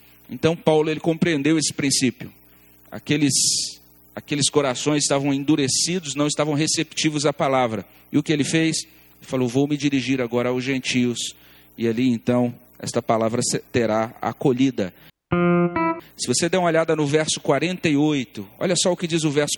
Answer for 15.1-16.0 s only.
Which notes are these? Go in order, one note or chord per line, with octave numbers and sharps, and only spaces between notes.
F3
E4